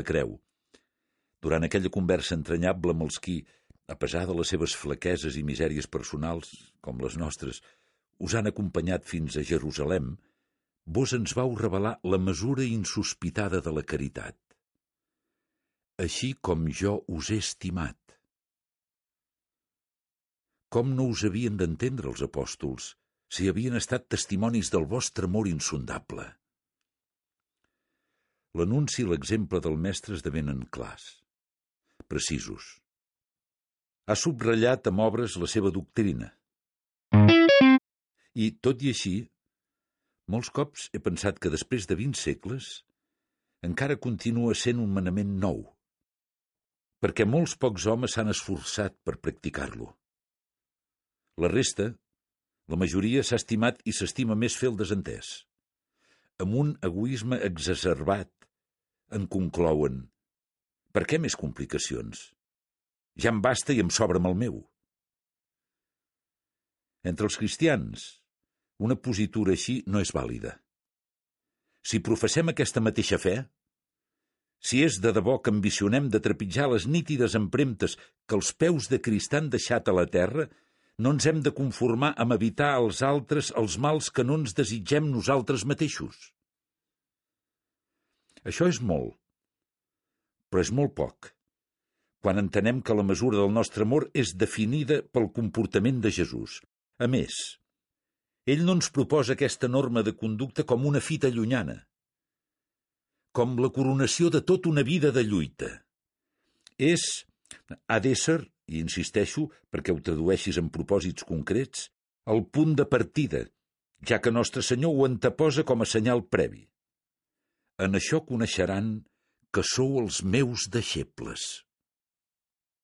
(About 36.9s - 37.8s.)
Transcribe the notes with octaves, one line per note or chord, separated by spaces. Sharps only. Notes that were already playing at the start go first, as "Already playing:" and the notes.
G#2
E4
C#5
C4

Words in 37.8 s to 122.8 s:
I, tot i així, molts cops he pensat que després de vint segles encara continua sent un manament nou, perquè molts pocs homes s'han esforçat per practicar-lo. La resta, la majoria s'ha estimat i s'estima més fer el desentès. Amb un egoisme exacerbat, en conclouen. Per què més complicacions? Ja em basta i em sobra amb el meu. Entre els cristians, una positura així no és vàlida. Si professem aquesta mateixa fe, si és de debò que ambicionem de trepitjar les nítides empremtes que els peus de Crist han deixat a la terra, no ens hem de conformar amb evitar als altres els mals que no ens desitgem nosaltres mateixos. Això és molt, però és molt poc, quan entenem que la mesura del nostre amor és definida pel comportament de Jesús. A més, ell no ens proposa aquesta norma de conducta com una fita llunyana, com la coronació de tota una vida de lluita. És, ha d'ésser, i insisteixo perquè ho tradueixis en propòsits concrets, el punt de partida, ja que Nostre Senyor ho anteposa com a senyal previ. En això coneixeran que sou els meus deixebles.